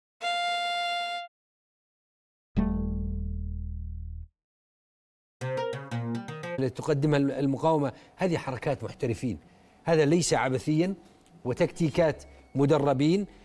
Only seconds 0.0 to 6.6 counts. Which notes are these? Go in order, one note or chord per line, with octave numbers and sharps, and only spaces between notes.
F5
D#1 G3 A3
C3
A#4
C#3
A#2
G3
D#3
F3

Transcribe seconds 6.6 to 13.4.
التي تقدمها المقاومة هذه حركات محترفين. هذا ليس عبثيا وتكتيكات مدربين